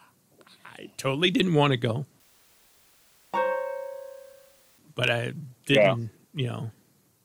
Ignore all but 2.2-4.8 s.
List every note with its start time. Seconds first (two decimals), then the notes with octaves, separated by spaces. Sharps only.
3.34 C5 C#5 A#5